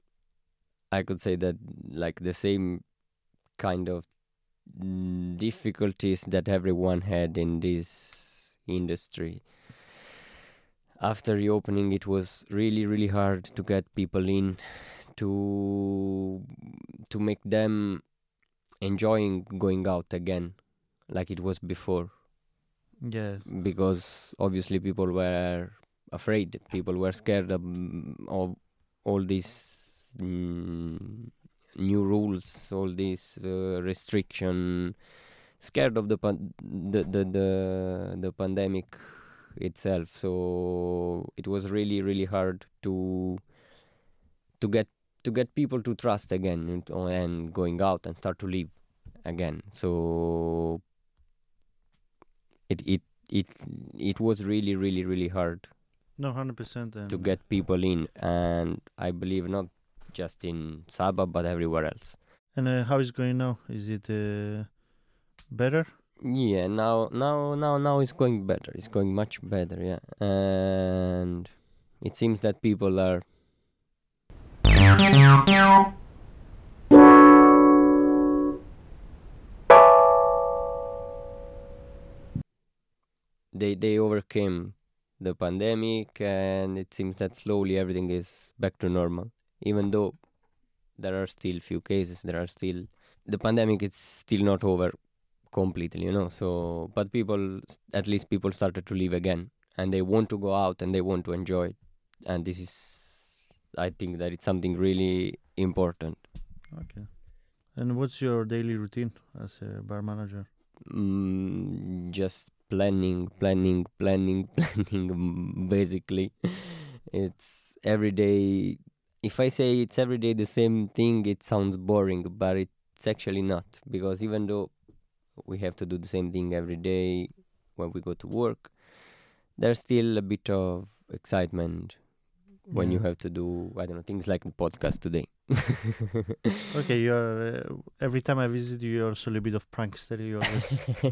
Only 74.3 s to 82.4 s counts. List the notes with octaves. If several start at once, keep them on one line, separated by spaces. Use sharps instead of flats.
G#1
G2
G3
C#3
G3
D4 F#4 A4 B4 C#5
B4 C#5 E5 G#5 A5 D6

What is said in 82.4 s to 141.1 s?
they they overcame the pandemic and it seems that slowly everything is back to normal even though there are still few cases there are still the pandemic is still not over completely you know so but people at least people started to live again and they want to go out and they want to enjoy it and this is i think that it's something really important Okay. And what's your daily routine as a bar manager? mm, just planning planning planning planning basically. It's every day if i say it's every day the same thing it sounds boring but it's actually not because even though we have to do the same thing every day when we go to work there's still a bit of excitement when you have to do i don't know things like the podcast today Okay, you're uh, every time I visit you, you're also a little bit of prankster. You always